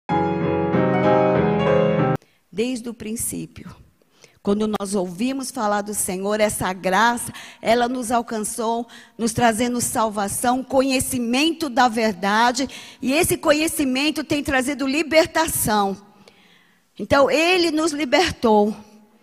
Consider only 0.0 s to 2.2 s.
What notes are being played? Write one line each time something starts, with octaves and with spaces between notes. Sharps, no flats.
F#2 C#3 E3 G#5
F#2 C#3 E3
C3 F#3 C4 D#4
F#5
C3 F#3 C4 D#4 G#5
E2 C#3 G#3
C#5
E2 C#3 G#3 C5
C3 D#3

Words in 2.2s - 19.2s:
desde o princípio. Quando nós ouvimos falar do Senhor, essa graça, ela nos alcançou, nos trazendo salvação, conhecimento da verdade, e esse conhecimento tem trazido libertação. Então, ele nos libertou,